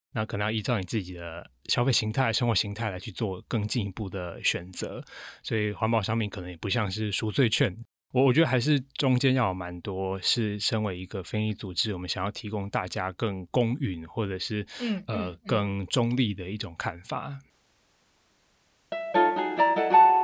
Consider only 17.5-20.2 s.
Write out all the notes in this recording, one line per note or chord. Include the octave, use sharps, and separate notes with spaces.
E5
D#4 F4 A4 C#5
D#4 F#4 G#4
E4 D5 A#5
E4 A4 D#5 F#5
F#4 G#4 F#5 A5